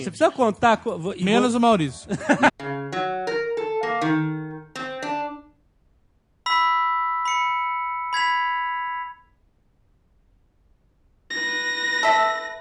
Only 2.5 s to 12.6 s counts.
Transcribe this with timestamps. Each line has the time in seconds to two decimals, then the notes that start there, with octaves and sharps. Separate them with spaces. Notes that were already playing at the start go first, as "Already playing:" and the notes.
2.60 C#3
2.92 F#3
3.27 A#4
3.57 A4
3.83 A#3
4.01 D#3
4.75 C4
5.02 D4
6.46 B5 E6 B6
7.25 B5 C#7
8.13 B5 G#6 B6 F7
11.30 B4 A#6
12.03 A4 E5